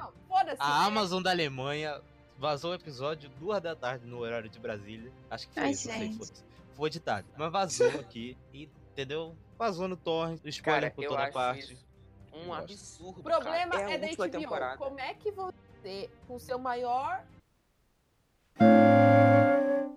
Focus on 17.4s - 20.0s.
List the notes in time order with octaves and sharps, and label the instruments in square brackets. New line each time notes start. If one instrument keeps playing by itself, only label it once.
[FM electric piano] A2 [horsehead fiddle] C4 D4 [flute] C#5 [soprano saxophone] F5